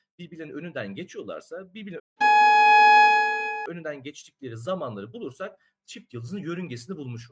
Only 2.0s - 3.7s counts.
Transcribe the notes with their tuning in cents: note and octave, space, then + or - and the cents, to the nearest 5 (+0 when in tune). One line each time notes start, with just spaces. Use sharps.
A4 +0 G#5 +20